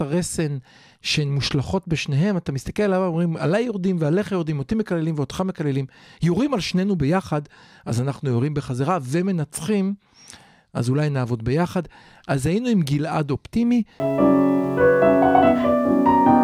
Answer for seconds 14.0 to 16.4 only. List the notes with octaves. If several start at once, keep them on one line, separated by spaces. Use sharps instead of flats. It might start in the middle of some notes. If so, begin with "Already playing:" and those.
Already playing: C#3 E5
F#3 C#4 D5
C#3
B4
C#5
F#3 C#4 E5
F#5
F#5
B2 E5
D5
F#3 C#4
A#5
B2 G5